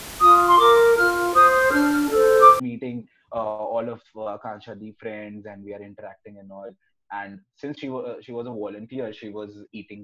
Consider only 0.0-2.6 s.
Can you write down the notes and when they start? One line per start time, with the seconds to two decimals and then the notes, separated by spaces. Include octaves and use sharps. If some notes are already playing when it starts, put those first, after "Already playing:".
0.20 F4 D#6
0.47 C6
0.58 A#4 D6
0.96 F4 F6
1.34 C5 D#6
1.71 D4 F6
2.09 A4 C5
2.39 D6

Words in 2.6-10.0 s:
meeting uh, all of uh, Kansha Di friends and we are interacting and all. And since she was she was a volunteer, she was eating